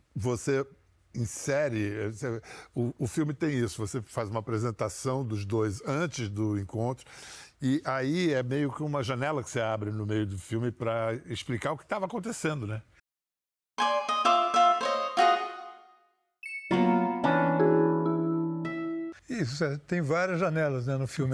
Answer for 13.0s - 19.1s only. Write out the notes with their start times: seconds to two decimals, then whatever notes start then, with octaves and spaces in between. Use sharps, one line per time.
13.78 D5 G#5 C6
14.09 D#5
14.25 F4 E5 C6 D6
14.54 F4 E5
14.81 C5 C#5 D#5
15.17 F4 F#4 G#4 D#5
16.43 C#7 E7
16.71 F#3 A#3 B3 F4
17.24 E3 C#4 D4
17.59 E4 F#4 G#4
18.06 E4
18.65 E5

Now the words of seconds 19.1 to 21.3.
Isso, é, tem várias janelas né, no filme.